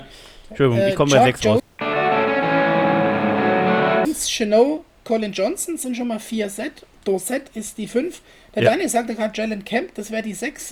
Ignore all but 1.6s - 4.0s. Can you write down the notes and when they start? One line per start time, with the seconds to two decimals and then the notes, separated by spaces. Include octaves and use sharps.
1.81 A3 D4
1.96 F#4
2.12 C#4 A4
2.27 C#4
2.42 E3 C#4
2.74 G#2
3.04 A2
3.36 F#3
3.66 A3 D4
3.82 E4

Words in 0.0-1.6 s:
Entschuldigung, ich komme bei 6 raus.